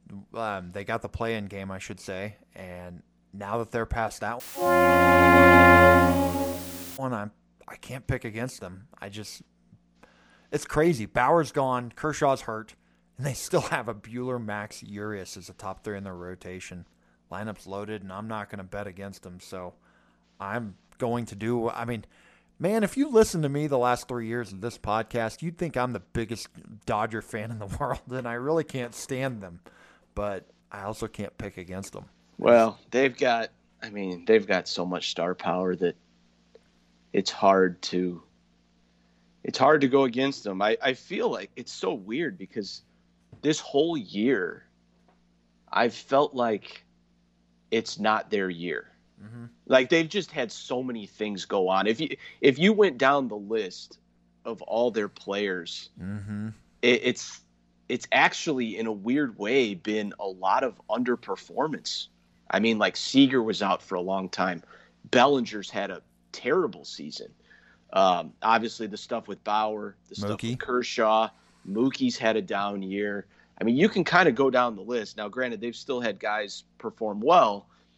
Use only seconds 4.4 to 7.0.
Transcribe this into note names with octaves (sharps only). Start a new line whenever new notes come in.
F2 C#4 F4